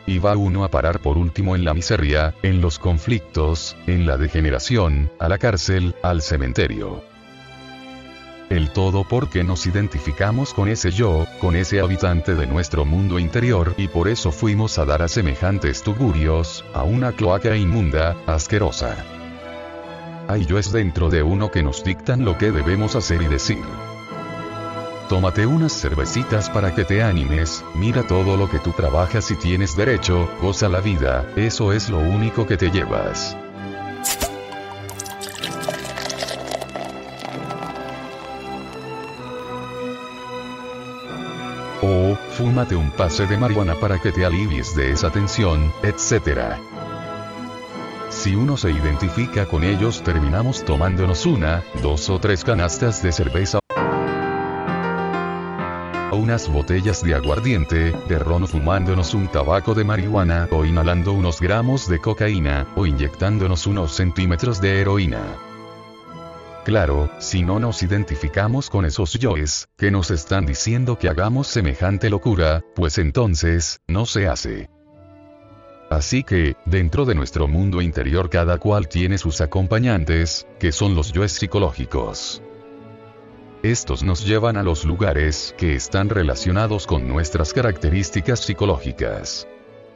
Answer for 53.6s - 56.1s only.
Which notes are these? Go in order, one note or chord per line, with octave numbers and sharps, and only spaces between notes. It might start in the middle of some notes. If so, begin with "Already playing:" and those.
C5
G1 F2 C3 D#3 G3 A#4
G4
G4
G4
F2 F3 G4
A#4
G4
F4
F2 F3
F4